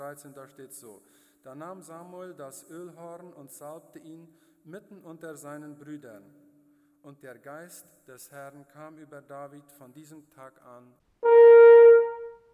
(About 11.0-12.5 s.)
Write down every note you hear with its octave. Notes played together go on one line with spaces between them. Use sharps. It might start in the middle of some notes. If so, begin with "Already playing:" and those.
A#4